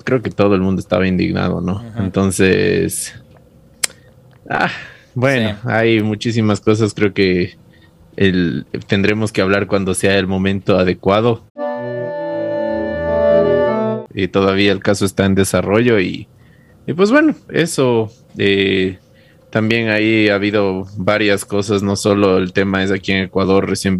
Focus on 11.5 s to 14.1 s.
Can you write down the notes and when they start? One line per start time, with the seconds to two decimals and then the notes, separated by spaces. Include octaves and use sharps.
11.58 B3 D4 D5
11.77 B2
11.95 E3
12.13 E3
12.32 A2
12.51 A2
12.69 E2
12.87 E2
13.05 A3
13.24 E2
13.42 B2 D4 D5
13.61 B2
13.67 A3 A4
13.79 B2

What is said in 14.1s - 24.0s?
Y todavía el caso está en desarrollo y y pues bueno, eso eh, también ahí ha habido varias cosas, no solo el tema es aquí en Ecuador, recién